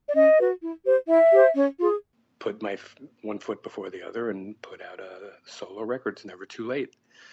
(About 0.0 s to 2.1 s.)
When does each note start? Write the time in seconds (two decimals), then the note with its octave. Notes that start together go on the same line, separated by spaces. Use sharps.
0.09 D5
0.14 C#4 D#5
0.38 F#4 B4
0.61 E4
0.85 G4 C5
1.08 E4 E5
1.31 G4 C5
1.55 C#4
1.78 F4 G#4